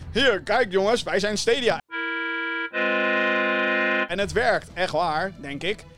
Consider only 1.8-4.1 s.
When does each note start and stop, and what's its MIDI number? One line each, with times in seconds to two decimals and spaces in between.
1.91 2.65 64
1.91 2.65 70
2.73 4.03 56
2.73 4.03 60
2.73 4.03 65
2.73 4.03 71
2.73 4.03 72
2.73 4.03 75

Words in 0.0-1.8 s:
Hier, kijk jongens, wij zijn Stadia.